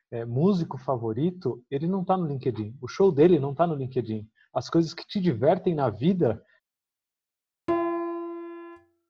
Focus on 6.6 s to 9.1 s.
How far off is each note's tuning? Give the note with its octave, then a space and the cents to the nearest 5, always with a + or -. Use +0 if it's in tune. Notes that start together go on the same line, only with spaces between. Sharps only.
F4 -45 E5 +20 G5 +0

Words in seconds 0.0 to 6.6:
é, músico favorito, ele não está no LinkedIn. O show dele não está no LinkedIn. As coisas que te divertem na vida,